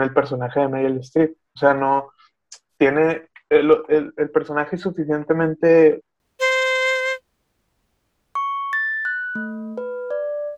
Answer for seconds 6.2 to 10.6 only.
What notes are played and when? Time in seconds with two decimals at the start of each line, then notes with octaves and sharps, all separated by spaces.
6.40 C5
8.35 C#6
8.73 A6
9.05 F#6
9.35 A3
9.77 B4
10.11 D5